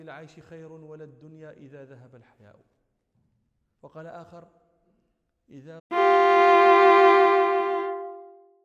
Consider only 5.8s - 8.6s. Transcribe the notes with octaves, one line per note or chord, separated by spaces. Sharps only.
F4 G4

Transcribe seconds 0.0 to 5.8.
العيش خير ولا الدنيا إذا ذهب الحياء. وقال آخر إذا